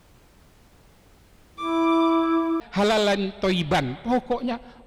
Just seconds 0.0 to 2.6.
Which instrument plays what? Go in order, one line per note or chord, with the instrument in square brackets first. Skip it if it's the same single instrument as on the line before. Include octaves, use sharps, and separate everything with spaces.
[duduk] E4 [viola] D6